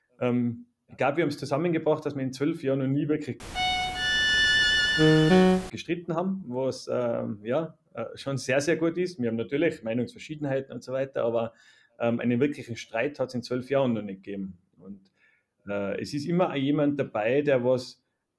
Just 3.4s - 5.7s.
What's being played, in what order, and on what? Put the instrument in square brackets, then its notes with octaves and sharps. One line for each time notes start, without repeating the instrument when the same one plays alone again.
[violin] F#5
F#6 A6
[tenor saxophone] D#3
F#3